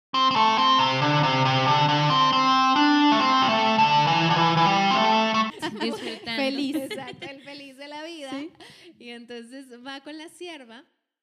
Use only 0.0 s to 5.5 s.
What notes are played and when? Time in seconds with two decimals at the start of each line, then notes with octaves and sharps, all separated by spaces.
0.14 C4
0.31 C4
0.36 A3
0.58 C4
0.79 C3
1.02 D3
1.23 C3
1.45 C3
1.68 D3
1.89 D3
2.10 C4
2.33 C4
2.76 D4
3.12 A3
3.20 C4
3.42 G3
3.49 A3
3.78 D3
4.07 E3
4.30 D3
4.36 E3
4.57 E3
4.66 G3
4.91 C4
4.95 A3
5.34 A3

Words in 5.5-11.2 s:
Disfrutando. Feliz. Exacto, el feliz de la vida. Y entonces va con la sierva